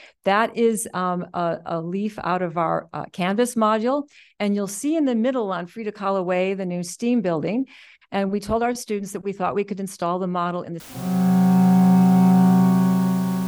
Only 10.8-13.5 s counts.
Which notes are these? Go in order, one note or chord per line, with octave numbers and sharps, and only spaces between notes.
C3 F#3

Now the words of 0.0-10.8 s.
That is um, a, a, leaf out of our uh, Canvas module, and you'll see in the middle on Frida Kahlo the new STEAM building. And we told our students that we thought we could install the model in the